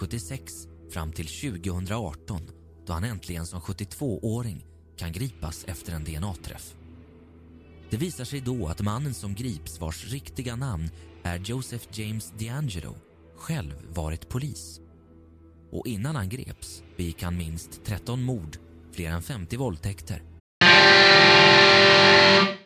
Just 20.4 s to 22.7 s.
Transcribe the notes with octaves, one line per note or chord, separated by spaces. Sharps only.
F3 G3